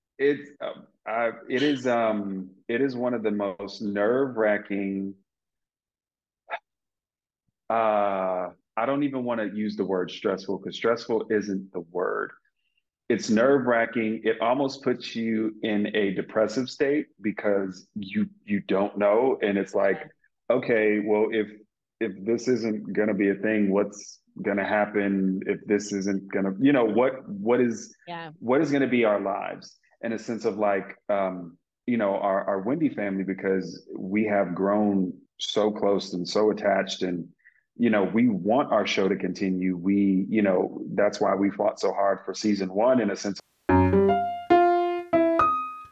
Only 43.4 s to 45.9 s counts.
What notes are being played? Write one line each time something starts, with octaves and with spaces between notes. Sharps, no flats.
F#2
G3
F5
F4
E4
D#6